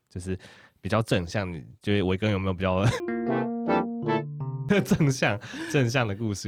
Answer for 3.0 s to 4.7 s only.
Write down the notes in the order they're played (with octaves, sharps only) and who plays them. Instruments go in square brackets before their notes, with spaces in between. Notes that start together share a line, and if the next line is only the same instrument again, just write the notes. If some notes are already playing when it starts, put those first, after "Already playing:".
Already playing: [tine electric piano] E4 F4
A#3
[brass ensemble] C3 E3 A3 [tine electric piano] A#3
[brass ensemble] F2 E3 G3 D4 A4
[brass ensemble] A#2 A3 E4 A4 [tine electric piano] D3
[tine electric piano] C3